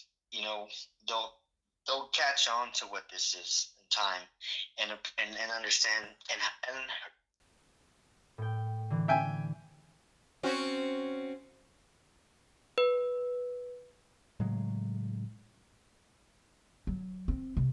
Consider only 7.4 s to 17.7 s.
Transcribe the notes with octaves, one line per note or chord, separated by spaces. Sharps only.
A2 G5
D3 E3
E5 G5 G#5
C4 C#4 F#4
B4
A2 C#3 F#3 G#3
F#3
C4
C3